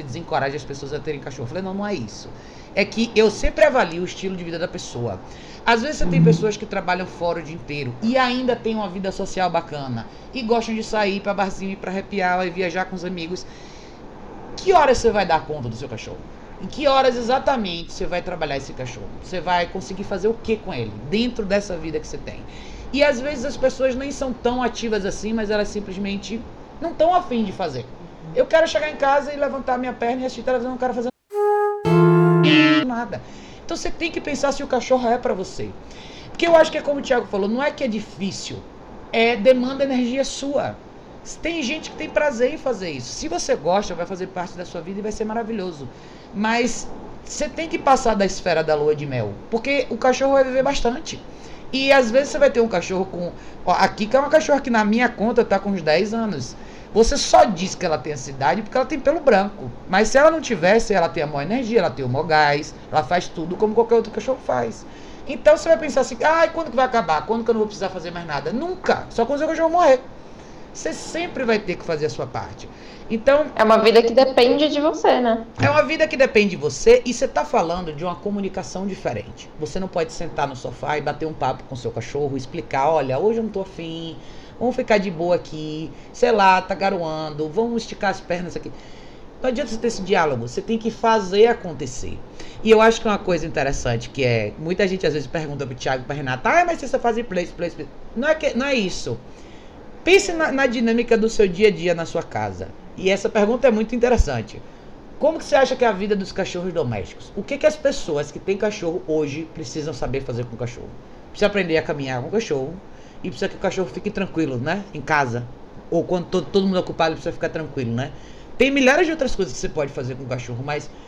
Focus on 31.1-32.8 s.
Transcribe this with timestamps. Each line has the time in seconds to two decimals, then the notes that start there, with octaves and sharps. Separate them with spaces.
31.32 G#4
31.85 E3 F4 G#4 A4
32.44 D3 D#4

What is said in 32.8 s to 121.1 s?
nada. Então você tem que pensar se o cachorro é para você. Porque eu acho que é como o Thiago falou, não é que é difícil, é demanda energia sua. Tem gente que tem prazer em fazer isso. Se você gosta, vai fazer parte da sua vida e vai ser maravilhoso. Mas você tem que passar da esfera da lua de mel, porque o cachorro vai viver bastante. E às vezes você vai ter um cachorro com. Ó, aqui que é uma cachorra que na minha conta tá com uns 10 anos. Você só diz que ela tem essa idade porque ela tem pelo branco. Mas se ela não tivesse, ela tem a maior energia, ela tem o maior gás, ela faz tudo como qualquer outro cachorro faz. Então você vai pensar assim, ah, quando que vai acabar? Quando que eu não vou precisar fazer mais nada? Nunca. Só quando o seu cachorro morrer. Você sempre vai ter que fazer a sua parte. Então. É uma vida que depende de você, né? É uma vida que depende de você e você está falando de uma comunicação diferente. Você não pode sentar no sofá e bater um papo com seu cachorro, explicar, olha, hoje eu não tô afim, vamos ficar de boa aqui, sei lá, tá garoando, vamos esticar as pernas aqui. Não adianta você ter esse diálogo, você tem que fazer acontecer. E eu acho que uma coisa interessante que é, muita gente às vezes pergunta pro Thiago e pra Renata, ah, mas você só faz place, place, place. Não é, que, não é isso. Pense na, na, dinâmica do seu dia a dia na sua casa. E essa pergunta é muito interessante. Como que você acha que é a vida dos cachorros domésticos? O que que as pessoas que têm cachorro hoje precisam saber fazer com o cachorro? Precisa aprender a caminhar com o cachorro e precisa que o cachorro fique tranquilo, né? Em casa. Ou quando todo, todo mundo é ocupado, precisa ficar tranquilo, né? Tem milhares de outras coisas que você pode fazer com o cachorro, mas